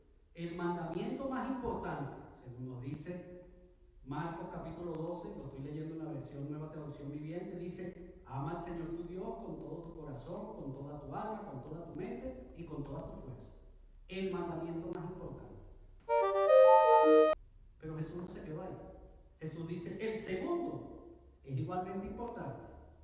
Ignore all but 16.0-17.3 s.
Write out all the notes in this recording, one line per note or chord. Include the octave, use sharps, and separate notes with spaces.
A#4 D5
G4
D5
G4
C5 D#5
A5
A#4
D#4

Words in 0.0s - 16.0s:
El mandamiento más importante, según nos dice Marcos capítulo 12, lo estoy leyendo en la versión nueva traducción viviente, dice, ama al Señor tu Dios con todo tu corazón, con toda tu alma, con toda tu mente y con toda tu fuerza. El mandamiento más importante.